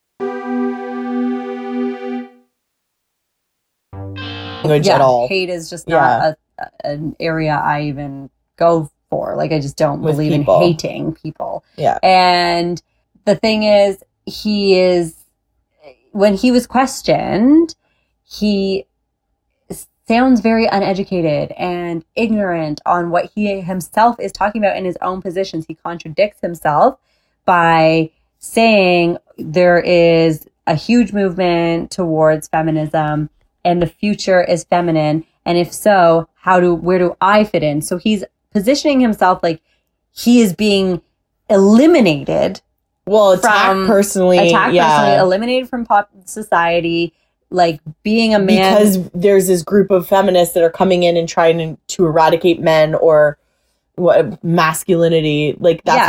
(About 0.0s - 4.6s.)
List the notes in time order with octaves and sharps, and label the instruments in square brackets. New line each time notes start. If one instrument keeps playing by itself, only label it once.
[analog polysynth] B3 G4
[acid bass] G2
[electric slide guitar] A#3 C5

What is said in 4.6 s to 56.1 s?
language yeah, at all. hate is just not a, an area I even go for. Like, I just don't With believe people. in hating people. Yeah. And the thing is, he is when he was questioned, he sounds very uneducated and ignorant on what he himself is talking about in his own positions. He contradicts himself by saying there is a huge movement towards feminism and the future is feminine. And if so, how do where do I fit in? So he's positioning himself like he is being eliminated Well, attack From- personally, attacked yeah, personally, eliminated from pop society, like being a man. because there's this group of feminists that are coming in and trying to, to eradicate men or what masculinity. Like that's Yeah.